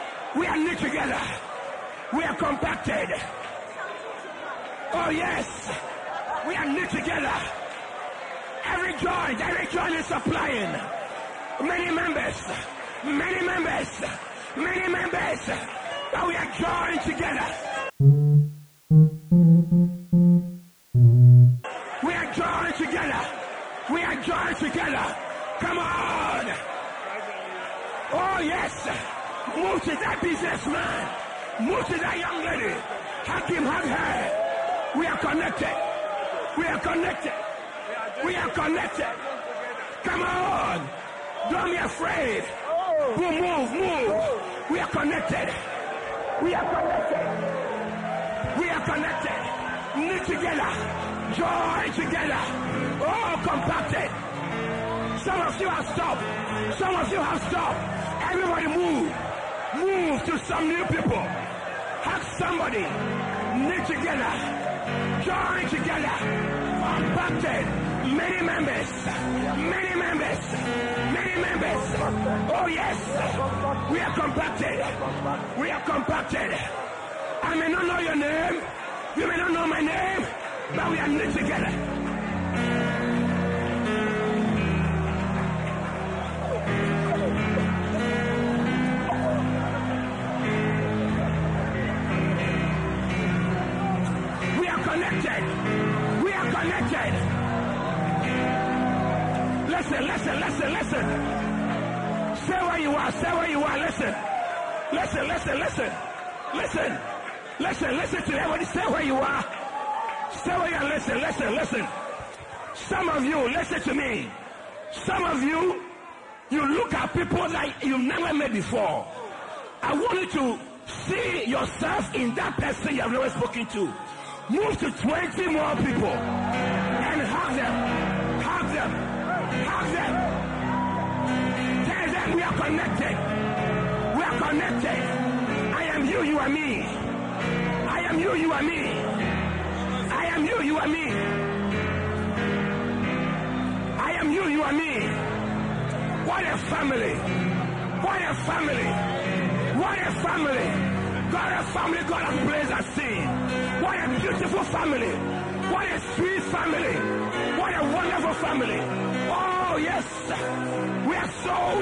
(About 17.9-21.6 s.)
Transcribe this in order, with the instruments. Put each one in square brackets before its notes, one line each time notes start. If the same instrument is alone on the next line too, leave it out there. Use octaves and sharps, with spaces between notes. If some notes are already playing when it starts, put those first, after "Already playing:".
[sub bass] C#3
D3
D#3
F3
E3
F3
F3
F3
B2
A#2
B2